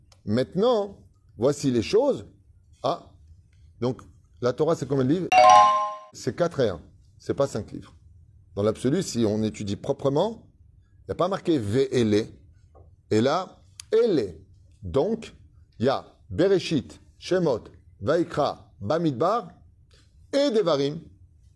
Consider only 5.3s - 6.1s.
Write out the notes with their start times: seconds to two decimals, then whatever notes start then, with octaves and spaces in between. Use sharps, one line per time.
5.32 F#5
5.38 D#5
5.44 C6
5.50 G#5
5.56 C6